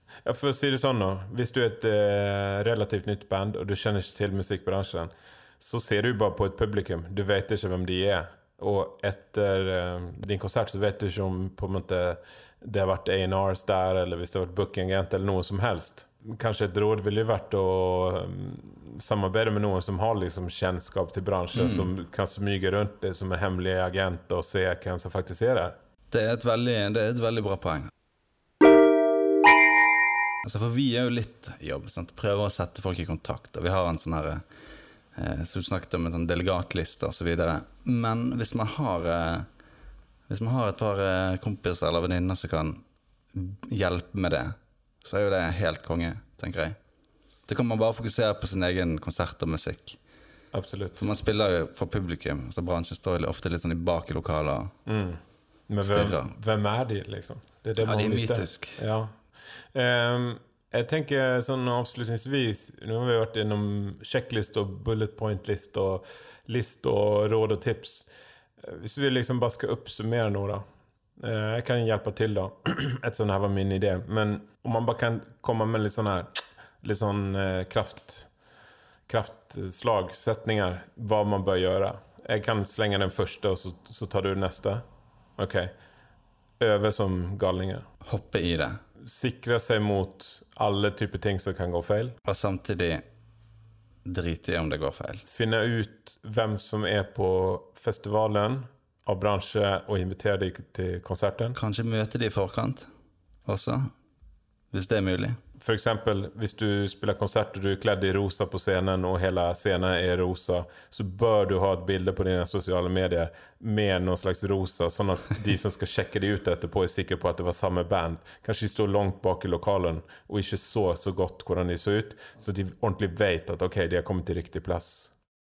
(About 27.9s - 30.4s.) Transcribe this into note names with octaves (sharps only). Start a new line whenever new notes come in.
D#4 G4 A#4 E5
G#5 A#5 B5 A#6 C7 D7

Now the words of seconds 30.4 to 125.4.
Altså, for vi er jo litt jobb. Sant? Prøver å sette folk i kontakt. Og vi har en sånn her eh, Så du snakket om en sånn delegatliste osv. Men hvis man har eh, Hvis man har et par eh, kompiser eller venninner som kan hjelpe med det, så er jo det helt konge, tenker jeg. Da kan man bare fokusere på sin egen konsert og musikk. Absolutt. For man spiller jo for publikum, så bransjen står ofte litt sånn i bak i lokaler. Men hvem, hvem er de, liksom? Det er det Ja, de er mytiske. mytisk. Ja. Um, jeg tenker sånn avslutningsvis Nå har vi vært innom sjekklist og bullet point-list og list og råd og tips. Hvis vi liksom bare skal oppsummere noe, da. Eh, Jeg kan hjelpe til, da. Et sånn her var min idé. Men om man bare kan komme med litt sånn her Litt sånn eh, kraft kraftslagsetninger, hva man bør gjøre. Jeg kan slenge den første, og så, så tar du neste. Ok. Øve som galninger. Hoppe i det. Sikre seg mot alle typer ting som kan gå feil. Og samtidig drite i om det går feil. Finne ut hvem som er på festivalen av bransje, og invitere dem til konserten. Kanskje møte dem i forkant også, hvis det er mulig. Eksempel, hvis du spiller konsert og du er kledd i rosa på scenen, og hele scenen er rosa, så bør du ha et bilde på dine sosiale medier med noe slags rosa, sånn at de som skal sjekke det ut etterpå, er sikre på at det var samme band. Kanskje de står langt bak i lokalen og ikke så så godt hvordan de så ut, så de ordentlig vet at ok, de har kommet til riktig plass.